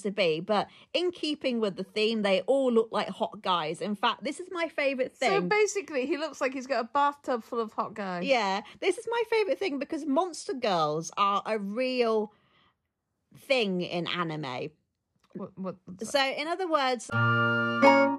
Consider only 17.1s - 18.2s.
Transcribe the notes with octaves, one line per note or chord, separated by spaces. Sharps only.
A#2 D5 F6
C#4 C#5 G#5 A#5